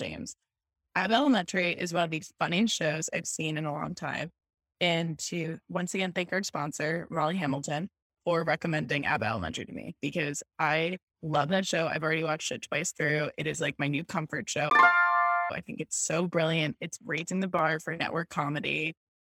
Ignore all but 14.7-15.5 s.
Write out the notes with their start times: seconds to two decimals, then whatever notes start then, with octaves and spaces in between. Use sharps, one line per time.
14.71 D6
14.75 A5
14.79 C6
14.83 F5